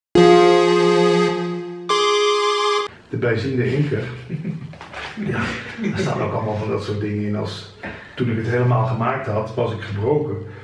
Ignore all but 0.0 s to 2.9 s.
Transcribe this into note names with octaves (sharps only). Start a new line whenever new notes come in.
F3 F4 G#4
G#4 C6 D6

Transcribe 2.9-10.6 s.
De Bijziende Inker. ja, daar staan ook allemaal van dat soort dingen in als toen ik het helemaal gemaakt had, was ik gebroken.